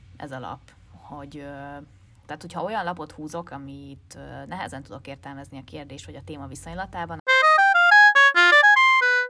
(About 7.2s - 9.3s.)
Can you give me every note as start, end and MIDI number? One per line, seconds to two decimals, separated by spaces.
7.28 7.38 72
7.43 7.58 75
7.58 7.70 79
7.75 7.89 77
7.91 8.09 80
8.15 8.28 73
8.36 8.48 65
8.52 8.61 74
8.63 8.74 80
8.76 8.97 84
9.02 9.23 71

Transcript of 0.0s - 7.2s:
ez a lap, hogy tehát, hogyha olyan lapot húzok, amit nehezen tudok értelmezni a kérdés vagy a téma viszonylatában,